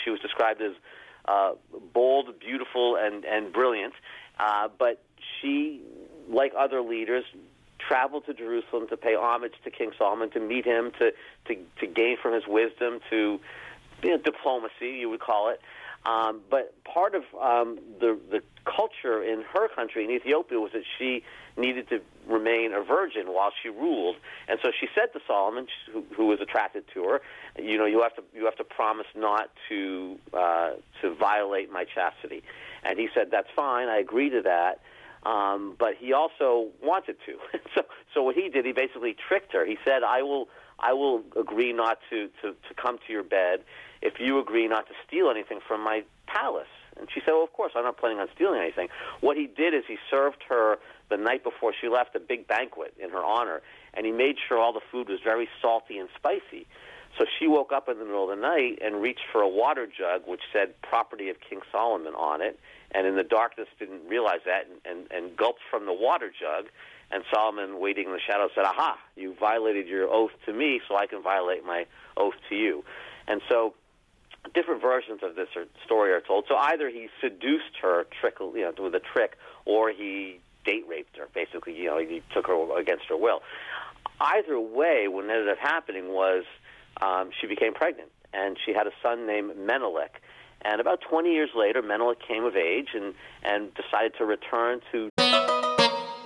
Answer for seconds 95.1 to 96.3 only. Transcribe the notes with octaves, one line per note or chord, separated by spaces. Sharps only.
B3 A#4 C#5
C#5 E5
B4 D#5
B4 D#5
A#3 A#4 C#5